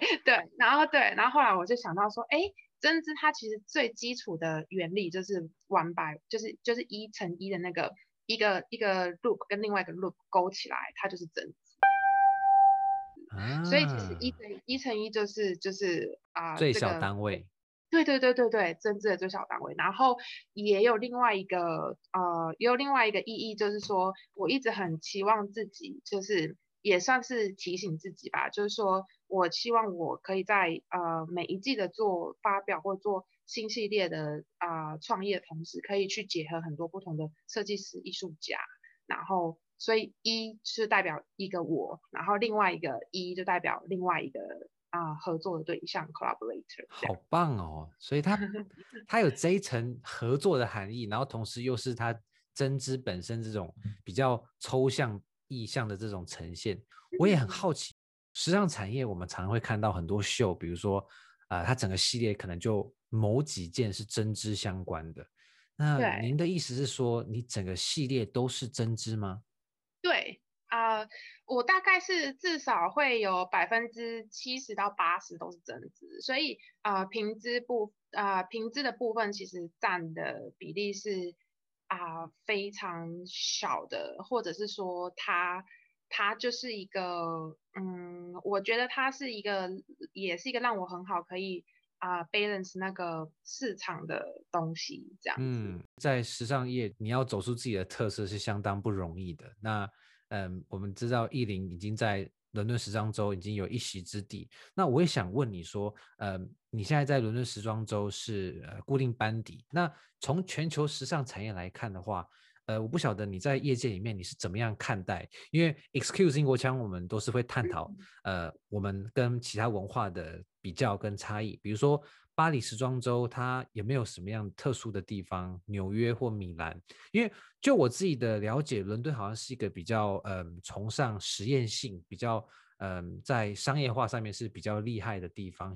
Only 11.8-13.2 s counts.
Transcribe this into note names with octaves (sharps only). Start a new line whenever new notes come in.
G5